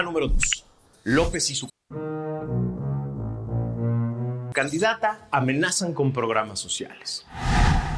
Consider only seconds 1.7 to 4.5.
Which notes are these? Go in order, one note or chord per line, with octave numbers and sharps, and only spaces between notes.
D#3
B1
C#2
A1
A#1
A#2
B2